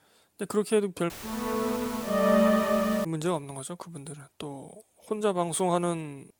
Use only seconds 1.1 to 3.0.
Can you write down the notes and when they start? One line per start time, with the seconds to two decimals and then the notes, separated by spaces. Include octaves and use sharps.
1.24 A3 B3
2.04 G3 A3 D5 D#5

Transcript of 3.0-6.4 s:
문제가 없는 거죠. 그분들은 또 혼자 방송하는